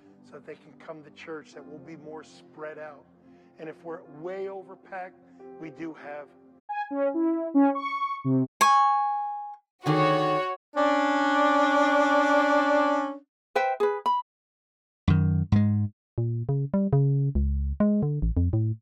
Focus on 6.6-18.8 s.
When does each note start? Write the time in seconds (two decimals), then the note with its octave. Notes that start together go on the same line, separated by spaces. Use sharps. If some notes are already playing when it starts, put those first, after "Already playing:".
6.69 G#5
6.91 C#4
7.14 E4
7.54 C#4
7.75 C#6
8.24 C3
8.61 G#5 C#6
9.86 D3 D#3 F#4 G#4 C#5
10.77 C#4 D4
13.55 B4 C5 E5 G5
13.80 G#4 B4
14.06 B5
15.08 F#2 D#3
15.52 G#2 G#3
16.18 A#2
16.49 C#3
16.74 G3
16.93 C#3
17.35 C#2
17.80 G#3
18.03 D3
18.22 A1
18.37 F2
18.53 A2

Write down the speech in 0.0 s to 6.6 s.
so that they can come to church, that we'll be more spread out. And if we're way overpacked, we do have